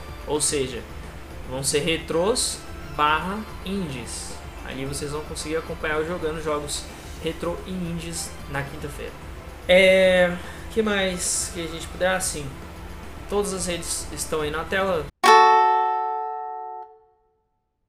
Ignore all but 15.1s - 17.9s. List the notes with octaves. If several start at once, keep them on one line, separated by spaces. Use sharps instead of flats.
F#4 G4 A4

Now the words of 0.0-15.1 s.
Ou seja, vão ser retrôs barra indies. Ali vocês vão conseguir acompanhar eu jogando jogos retrô e indies na quinta-feira. É. que mais que a gente puder? Assim, todas as redes estão aí na tela.